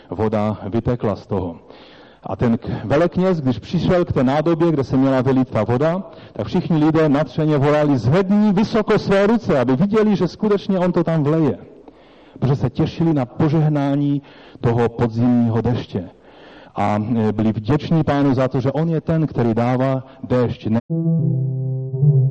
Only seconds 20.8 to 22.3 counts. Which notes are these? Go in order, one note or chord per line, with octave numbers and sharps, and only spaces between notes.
E3
E3
C3
C3
D3
C3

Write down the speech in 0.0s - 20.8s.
voda vytekla z toho. A ten velekněz, když přišel k té nádobě, kde se měla vylít ta voda, tak všichni lidé nadšeně volali, zvední vysoko své ruce, aby viděli, že skutečně on to tam vleje. Protože se těšili na požehnání toho podzimního deště. A e, byli vděční pánu za to, že on je ten, který dává déšť ne